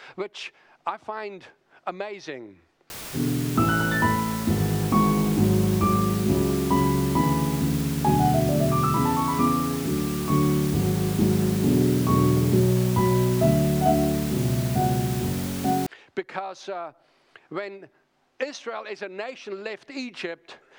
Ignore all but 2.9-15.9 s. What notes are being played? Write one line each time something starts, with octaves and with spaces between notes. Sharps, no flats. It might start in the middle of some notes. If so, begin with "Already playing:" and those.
E1 E2 D3
A1 A2 E3 E6
F#6
F#6
A6
A1 A2 E3 B5
G#1 G#2 E3
G#1 G#2 E3 C#6
G#1 G#2 F#3
G#1 G#2 F#3 D6
C#2 C#3 F#3
C#2 C#3 F#3 B5
D2 C#3 E3 B5
D2 C#3 E3
E1 D2 D3 F#3 G#5
F#5
E5
E1 D2 D3 F#3 D5
E5
D6
E6
E2 C#3 E3 B5
A5
C#6
B5
E2 C#3 E3 D6
D2 D3 F#3
D2 D3 F#3 C#6
G#1 G#2 F#3
G#1 G#2 F#3
E1 E2 D3 F#3
E1 E2 D3 F#3 C#6
B1 B2 F#3
B1 B2 F#3 B5
D2 D3 F#3 E5
F#5
D2 D3 F#3 E5
C#2 B2 F#3
C#2 B2 F#3 F#5
F#1 F#2 C#3 F#3
C#3 F#3 F#5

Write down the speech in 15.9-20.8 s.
because uh, when Israel as a nation left Egypt,